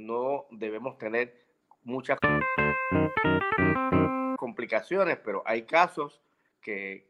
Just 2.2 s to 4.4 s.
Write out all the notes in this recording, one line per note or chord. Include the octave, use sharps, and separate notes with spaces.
D2 D3 D5
C5
D2 D3 C5
F#2 D#3
A4
F#2 D#3 A#4
G4
A4
F#2 D#3 G4
C4
F#2 D#3 C4